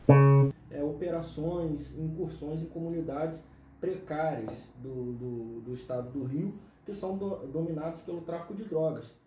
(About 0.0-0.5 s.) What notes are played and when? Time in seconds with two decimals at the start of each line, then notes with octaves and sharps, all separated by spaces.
0.09 C#3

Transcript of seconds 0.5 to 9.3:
é, operações, incursões em comunidades precárias do, do, do estado do Rio, que são do, dominadas pelo tráfico de drogas.